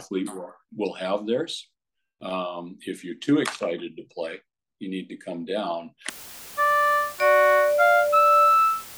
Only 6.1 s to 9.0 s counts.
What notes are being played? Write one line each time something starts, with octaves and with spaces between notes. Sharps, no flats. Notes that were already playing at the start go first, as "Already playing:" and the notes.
D5
F#4 D5
F5
E6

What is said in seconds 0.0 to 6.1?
athlete will, will have theirs. Um, if you're too excited to play, you need to come down.